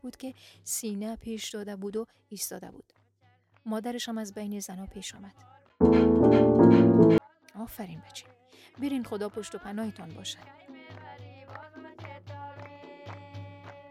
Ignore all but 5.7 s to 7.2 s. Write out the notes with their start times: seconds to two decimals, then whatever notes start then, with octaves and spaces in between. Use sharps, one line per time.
5.80 E2 E3 A3
6.19 A#2 A3 D4 G4
6.58 A2 F3 A#3 C#4
6.98 E3 A3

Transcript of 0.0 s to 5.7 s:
بود که سینه پیش داده بود و ایستاده بود. مادرش هم از بین زنها پیش آمد.